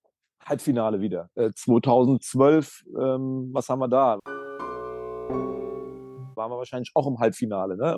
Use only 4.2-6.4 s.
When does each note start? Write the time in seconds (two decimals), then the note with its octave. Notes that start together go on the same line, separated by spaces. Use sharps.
4.26 C#3 D6 F#6
4.59 B1 C6 D6
5.30 C3 G3 C#6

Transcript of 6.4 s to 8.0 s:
Waren wir wahrscheinlich auch im Halbfinale. Ne?